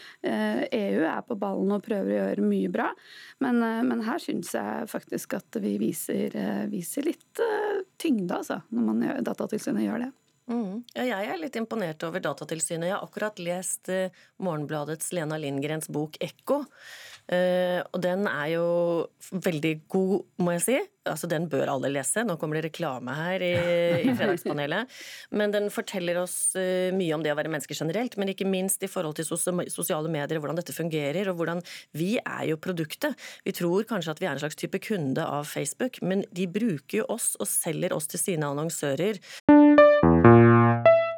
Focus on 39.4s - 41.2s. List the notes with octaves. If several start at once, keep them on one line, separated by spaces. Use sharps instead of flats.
D4
D5
E2
A#2
E5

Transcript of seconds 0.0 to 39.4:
Eh, EU er på ballen og prøver å gjøre mye bra, men, eh, men her syns jeg faktisk at vi viser, eh, viser litt tyngde, altså, når gjør, Datatilsynet gjør det. Mm. Ja, jeg er litt imponert over Datatilsynet. Jeg har akkurat lest Morgenbladets Lena Lindgrens bok 'Ekko'. Og den er jo veldig god, må jeg si. Altså, Den bør alle lese. Nå kommer det reklame her i, i Fredagspanelet. Men den forteller oss eh, mye om det å være menneske generelt, men ikke minst i forhold til sosiale medier, hvordan dette fungerer, og hvordan vi er jo produktet. Vi tror kanskje at vi er en slags type kunde av Facebook, men de bruker jo oss og selger oss til sine annonsører.